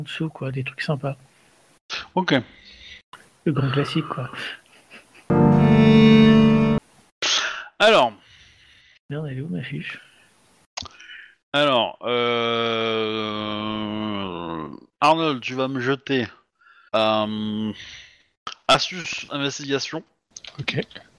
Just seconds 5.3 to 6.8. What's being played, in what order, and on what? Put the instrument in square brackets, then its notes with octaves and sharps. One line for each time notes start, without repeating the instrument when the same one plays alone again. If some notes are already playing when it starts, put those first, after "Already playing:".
Already playing: [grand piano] G2 D3 F3 A#3 D4
[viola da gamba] A3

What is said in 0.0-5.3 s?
dessous, quoi. Des trucs sympas. Ok. Le grand classique, quoi.